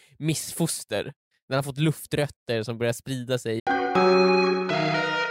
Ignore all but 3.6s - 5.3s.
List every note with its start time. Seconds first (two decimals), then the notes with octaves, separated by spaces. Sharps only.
3.67 C#4 F#4 B4 F#5 G5 G6
3.95 F#3 C#4 F#4 G4 G#5 D#6 E6
4.70 D#3 D#4 E5 F5 G#5
4.94 A#4 B4 D#5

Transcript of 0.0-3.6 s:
missfoster. Den har fått luftrötter som börjar sprida sig.